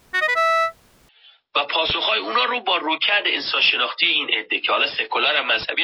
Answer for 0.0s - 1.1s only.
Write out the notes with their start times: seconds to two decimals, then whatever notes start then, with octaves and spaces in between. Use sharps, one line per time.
0.14 F#4
0.21 D#5
0.28 B4
0.35 E5